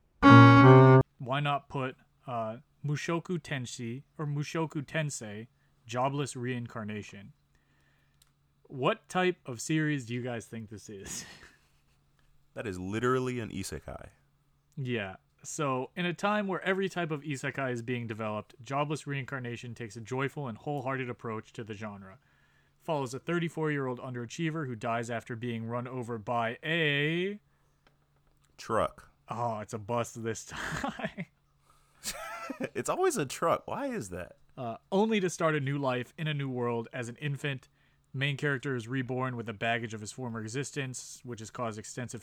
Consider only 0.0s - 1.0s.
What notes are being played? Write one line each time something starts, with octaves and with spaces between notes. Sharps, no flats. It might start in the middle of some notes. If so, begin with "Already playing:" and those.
A#2 C#4
C3